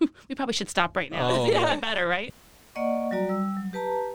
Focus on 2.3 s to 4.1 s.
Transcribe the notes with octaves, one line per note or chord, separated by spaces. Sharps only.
A#3 D5 D#5 F#5 C#6
F#3 G3 F#4 D5 A#5
G3 E6
F#3
G4 B4 A5 A#5